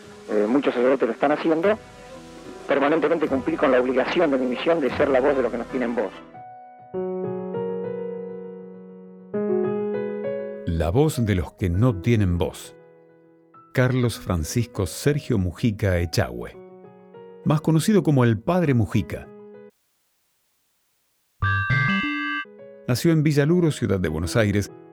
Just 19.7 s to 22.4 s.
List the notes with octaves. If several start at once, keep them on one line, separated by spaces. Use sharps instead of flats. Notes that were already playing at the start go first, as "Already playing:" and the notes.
G2 D6 G6 G#6
B2 D3 G6 B6 C7
G3 D6 E7 F#7
D4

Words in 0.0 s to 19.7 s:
eh, muchos sacerdotes lo están haciendo, permanentemente cumplir con la obligación de mi misión de ser la voz de los que nos tienen voz. La voz de los que no tienen voz. Carlos Francisco Sergio Mujica Echagüe, más conocido como el Padre Mujica.